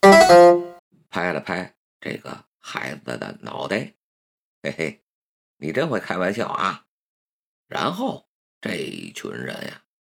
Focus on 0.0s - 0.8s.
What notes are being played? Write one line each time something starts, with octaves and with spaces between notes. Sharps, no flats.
G3
E4
F#4
F3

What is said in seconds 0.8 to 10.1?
拍了拍这个孩子的脑袋，嘿嘿。你真会开玩笑啊！然后这一群人呀，